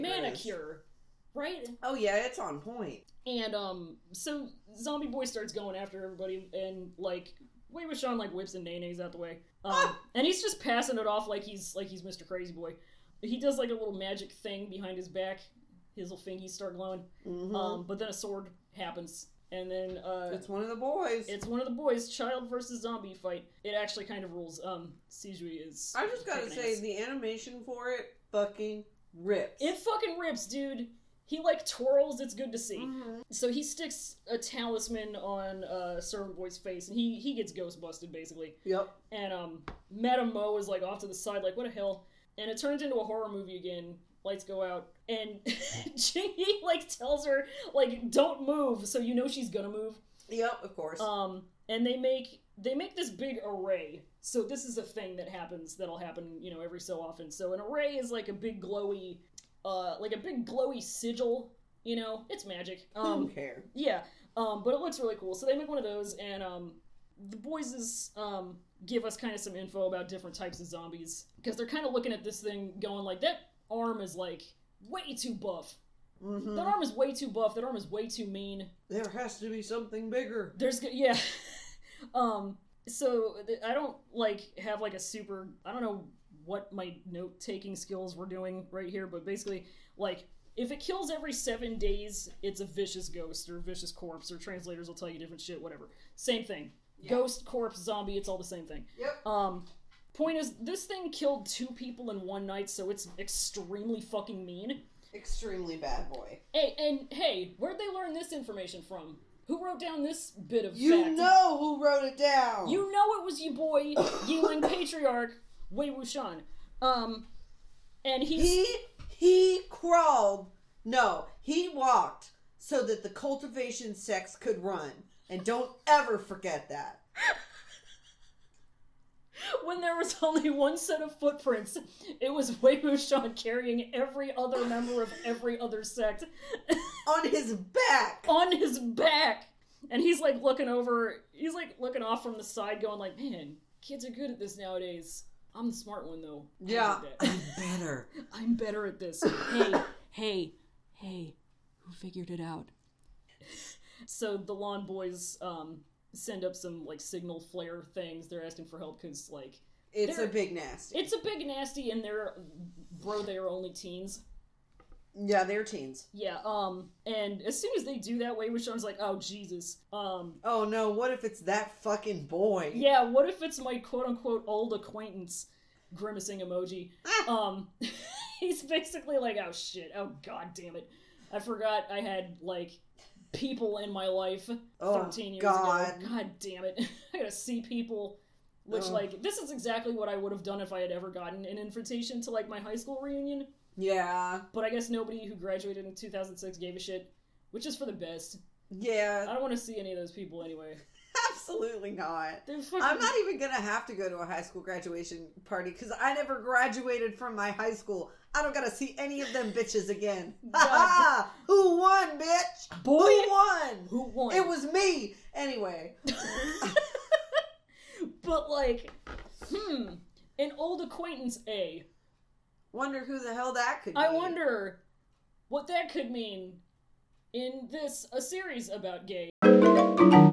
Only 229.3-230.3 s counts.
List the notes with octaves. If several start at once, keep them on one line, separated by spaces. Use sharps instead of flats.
G3 A#3 D#4 G#4 B4 C5
E4 A#4 E5 C6
D5 F5 C#6
F#3 D4 E4 F4 D6
D#3 F#3 D4 F#5 A5 A#5